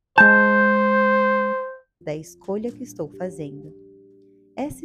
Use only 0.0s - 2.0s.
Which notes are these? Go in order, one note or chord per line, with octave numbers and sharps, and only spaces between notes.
G#3 C5 A5 G6